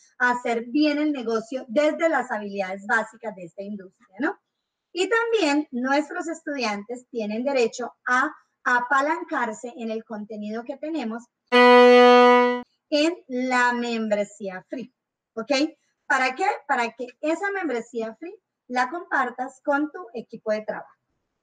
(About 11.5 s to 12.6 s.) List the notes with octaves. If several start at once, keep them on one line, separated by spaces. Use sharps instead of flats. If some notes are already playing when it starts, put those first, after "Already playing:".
B3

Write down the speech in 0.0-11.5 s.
a hacer bien el negocio desde las habilidades básicas de esta industria, ¿no? Y también nuestros estudiantes tienen derecho a apalancarse en el contenido que tenemos